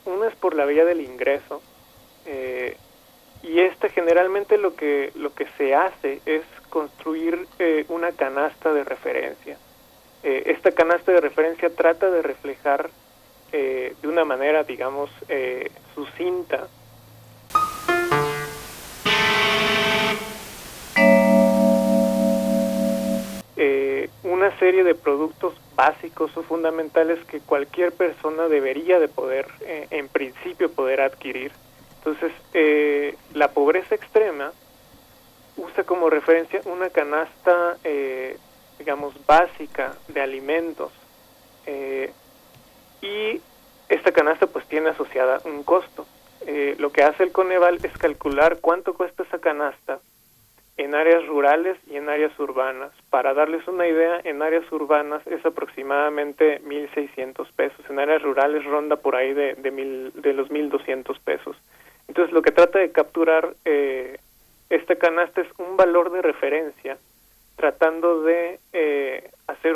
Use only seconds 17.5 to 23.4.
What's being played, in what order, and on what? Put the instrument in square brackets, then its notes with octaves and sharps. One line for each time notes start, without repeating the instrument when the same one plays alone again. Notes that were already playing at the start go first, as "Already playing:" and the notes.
[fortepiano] D#6
F4
D3
[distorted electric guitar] G#3 A3
[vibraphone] G3 A#3 D4 C#5 E5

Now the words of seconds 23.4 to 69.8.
una serie de productos básicos o fundamentales que cualquier persona debería de poder, en principio, poder adquirir. Entonces, la pobreza extrema usa como referencia una canasta, digamos, básica de alimentos y esta canasta pues tiene asociada un costo. Eh, lo que hace el Coneval es calcular cuánto cuesta esa canasta en áreas rurales y en áreas urbanas. Para darles una idea, en áreas urbanas es aproximadamente 1.600 pesos, en áreas rurales ronda por ahí de, de, mil, de los 1.200 pesos. Entonces lo que trata de capturar eh, esta canasta es un valor de referencia, tratando de eh, hacer